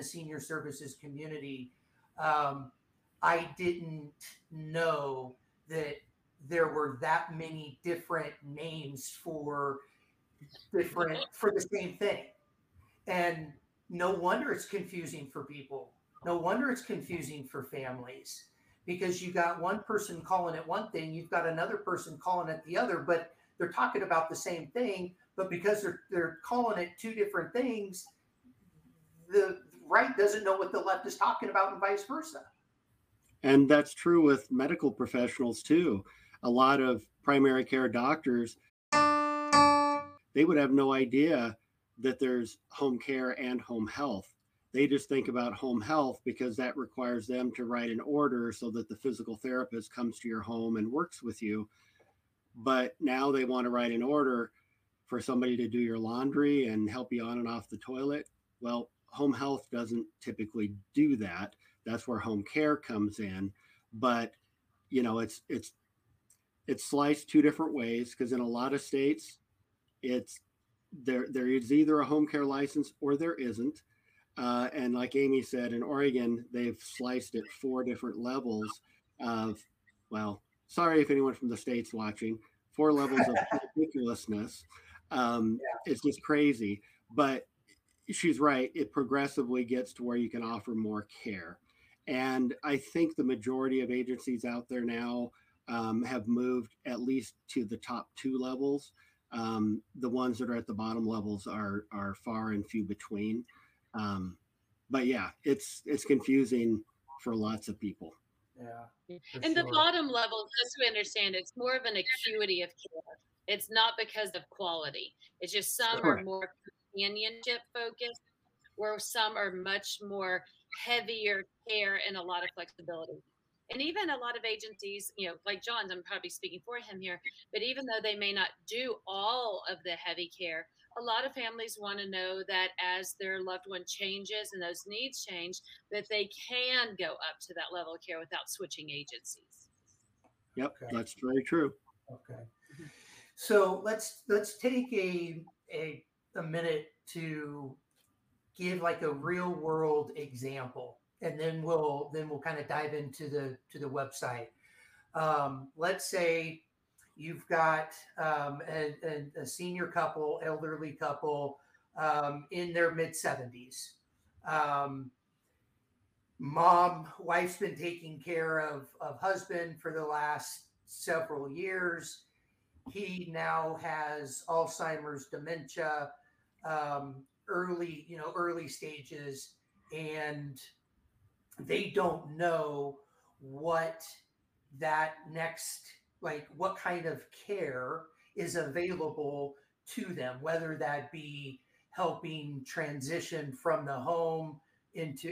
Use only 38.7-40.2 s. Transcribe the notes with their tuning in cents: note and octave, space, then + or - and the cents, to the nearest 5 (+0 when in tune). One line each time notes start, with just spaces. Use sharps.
D4 +10
D4 -25